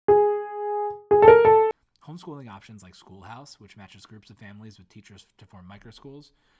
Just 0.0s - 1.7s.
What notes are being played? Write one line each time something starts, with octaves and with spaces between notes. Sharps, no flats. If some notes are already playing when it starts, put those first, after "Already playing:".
G#4
G#4
A4
A#4
A4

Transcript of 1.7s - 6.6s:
Homeschooling options like Schoolhouse, which matches groups of families with teachers to form microschools,